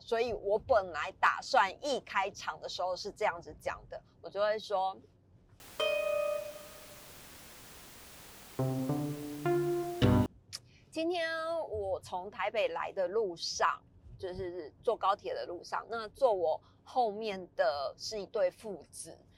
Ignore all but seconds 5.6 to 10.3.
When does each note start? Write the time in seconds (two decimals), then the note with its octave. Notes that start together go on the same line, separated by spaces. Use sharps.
5.80 D5 D#5
8.59 C3
8.89 D3
9.46 F4
10.02 B1 G2 B2